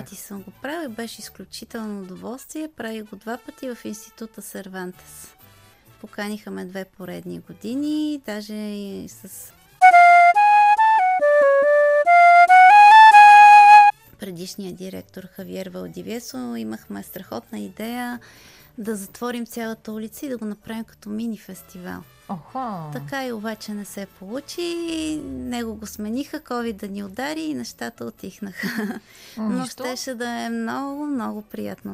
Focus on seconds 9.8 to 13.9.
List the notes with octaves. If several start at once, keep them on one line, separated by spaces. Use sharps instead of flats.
F#5
F5
G#5
A5
F#5
D5
C#5
D5
F5
F#5
G#5
A5
G#5